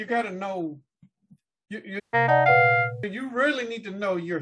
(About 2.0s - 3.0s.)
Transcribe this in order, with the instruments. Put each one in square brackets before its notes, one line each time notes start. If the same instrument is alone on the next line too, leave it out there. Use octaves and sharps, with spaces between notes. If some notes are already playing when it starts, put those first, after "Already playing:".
[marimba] C3 [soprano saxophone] A#3
[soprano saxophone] D#4 [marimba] D5 F#5 A5
[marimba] A#2 B4 F#5 [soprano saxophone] F5